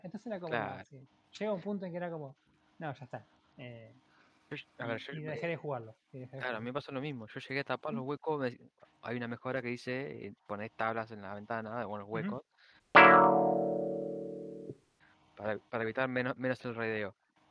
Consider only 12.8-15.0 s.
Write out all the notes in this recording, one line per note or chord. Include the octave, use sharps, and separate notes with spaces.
D3 F#3 A#3 E4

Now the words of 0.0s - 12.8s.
Entonces era como... Llega un punto en que era como, no, ya está. Eh, y dejé de jugarlo. claro, a mí me pasó lo mismo. Yo llegué a tapar los huecos. hay una mejora que dice eh, poner tablas en la ventana, bueno, los huecos,